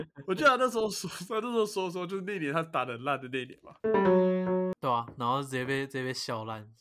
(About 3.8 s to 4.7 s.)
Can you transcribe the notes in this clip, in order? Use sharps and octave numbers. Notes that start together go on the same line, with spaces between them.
A3
G3
F#3
F#3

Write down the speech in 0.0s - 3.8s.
我记得那时候说， 他那时候说说，就是那年他打的烂的那年嘛。